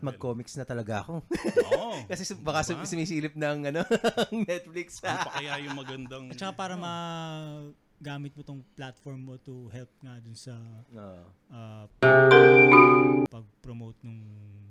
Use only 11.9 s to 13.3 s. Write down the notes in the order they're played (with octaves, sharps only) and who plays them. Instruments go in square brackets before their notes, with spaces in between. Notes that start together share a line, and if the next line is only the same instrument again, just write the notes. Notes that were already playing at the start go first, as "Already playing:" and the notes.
[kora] C3 [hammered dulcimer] G#4
[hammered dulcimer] D3 [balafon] A4 A#4 C6 [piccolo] D7
[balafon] D4 F#4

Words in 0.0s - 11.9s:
Level. mag-comics na talaga ako. Oo. Kasi baka Diba? sum- sumisilip ng ano, Netflix. Ano pa kaya yung magandang At saka para magamit mo tong platform mo to help nga dun sa Oo. ah,